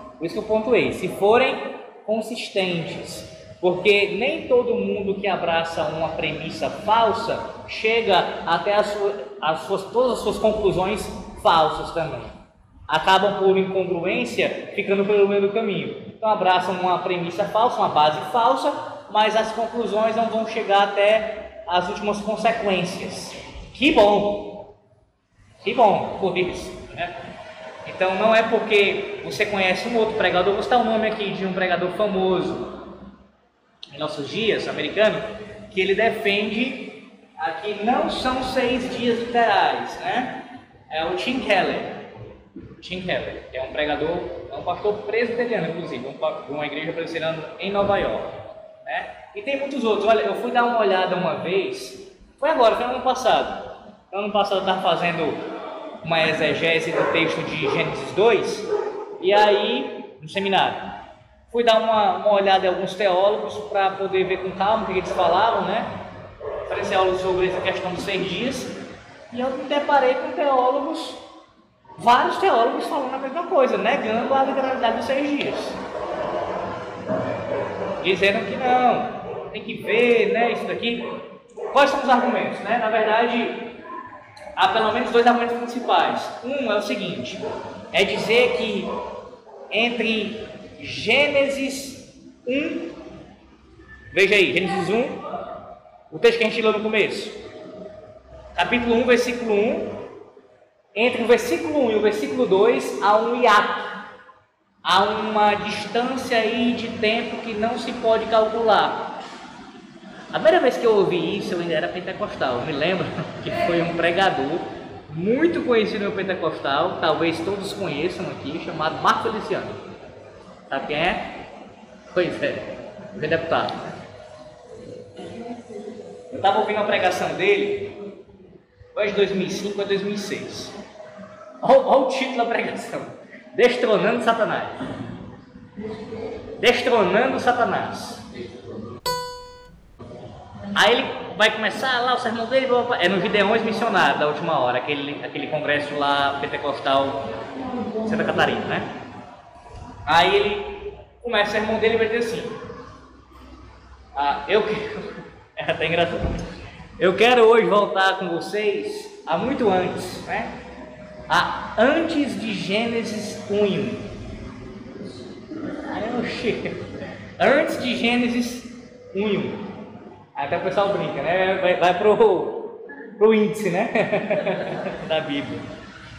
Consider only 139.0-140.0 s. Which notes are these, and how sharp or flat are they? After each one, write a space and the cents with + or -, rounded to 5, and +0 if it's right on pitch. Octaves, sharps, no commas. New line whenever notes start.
B4 +5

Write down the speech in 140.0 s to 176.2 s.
Aí ele vai começar lá o sermão dele, é no Gideões Missionário da última hora, aquele, aquele congresso lá pentecostal Santa Catarina, né? Aí ele começa o sermão dele e vai dizer assim: ah, eu quero, é até engraçado. Eu quero hoje voltar com vocês a muito antes, né? A antes de Gênesis 1. Aí eu chego. Antes de Gênesis 1. Até o pessoal brinca, né? Vai, vai pro, pro índice, né? da Bíblia.